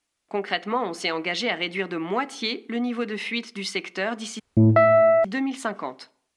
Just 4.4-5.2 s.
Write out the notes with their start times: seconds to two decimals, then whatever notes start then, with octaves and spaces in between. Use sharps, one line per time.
4.57 A2
4.76 E5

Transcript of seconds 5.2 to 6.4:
2050.